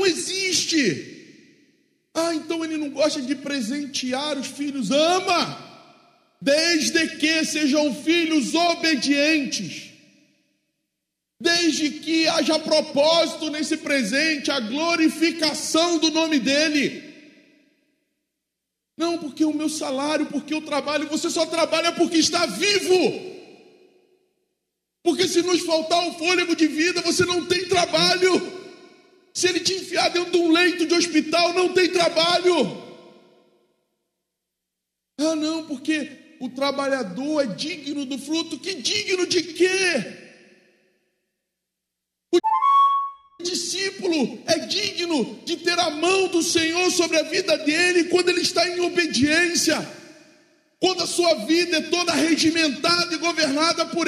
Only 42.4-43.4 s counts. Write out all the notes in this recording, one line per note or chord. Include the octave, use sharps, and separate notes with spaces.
A5
C6
C#6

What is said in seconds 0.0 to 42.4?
existe. Ah, então ele não gosta de presentear os filhos. Ama, desde que sejam filhos obedientes. Desde que haja propósito nesse presente, a glorificação do nome dEle. Não, porque o meu salário, porque eu trabalho, você só trabalha porque está vivo. Porque se nos faltar o fôlego de vida, você não tem trabalho. Se ele te enfiar dentro de um leito de hospital, não tem trabalho. Ah, não, porque o trabalhador é digno do fruto. Que digno de quê? O